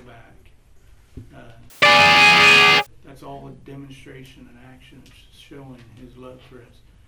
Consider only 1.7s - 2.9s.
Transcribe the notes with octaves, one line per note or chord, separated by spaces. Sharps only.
G#4 D5